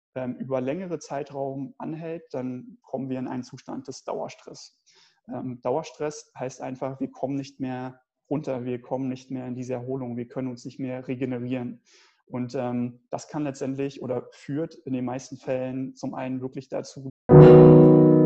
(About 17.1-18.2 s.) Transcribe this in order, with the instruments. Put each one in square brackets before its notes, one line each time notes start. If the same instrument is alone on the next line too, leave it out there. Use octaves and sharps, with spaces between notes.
[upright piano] D#3 F#3 B3